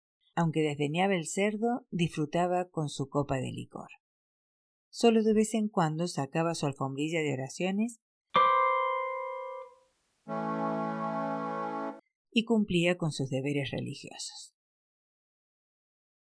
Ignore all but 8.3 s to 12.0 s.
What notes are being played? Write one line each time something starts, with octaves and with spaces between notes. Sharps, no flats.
B4 C5 D6
E3 A3 C#4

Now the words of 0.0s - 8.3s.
Aunque desdeñaba el cerdo, disfrutaba con su copa de licor. Solo de vez en cuando sacaba su alfombrilla de oraciones